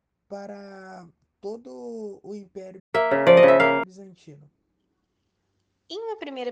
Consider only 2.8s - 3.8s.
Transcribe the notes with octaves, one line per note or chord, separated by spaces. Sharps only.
A#3 E5
C#3
F3 D5
D#5
C#3
E5
A#3 F5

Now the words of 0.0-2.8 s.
para todo o Império